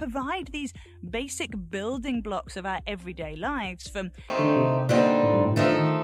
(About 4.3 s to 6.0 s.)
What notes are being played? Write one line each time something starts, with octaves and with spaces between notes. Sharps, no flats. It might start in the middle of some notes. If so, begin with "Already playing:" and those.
Already playing: D#3 A3 C4 D#4 G4
D3
C3
A#2 D3 G3 C4 D#4
A2
G2
A2
D3 F3 A3 D#4 A4
D#3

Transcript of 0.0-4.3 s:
provide these basic building blocks of our everyday lives from